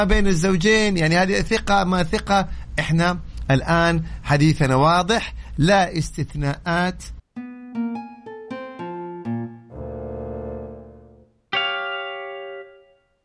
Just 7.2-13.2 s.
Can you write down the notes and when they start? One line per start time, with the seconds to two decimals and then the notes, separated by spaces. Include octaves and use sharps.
7.36 B3
7.75 A#3
7.95 G#5
8.26 A4
8.50 C4
8.79 F3
9.25 A#2
9.70 D2 A#2
11.53 G4 C#5 F5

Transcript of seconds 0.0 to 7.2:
بين الزوجين يعني هذه ثقة ما ثقة إحنا الآن حديثنا واضح لا استثناءات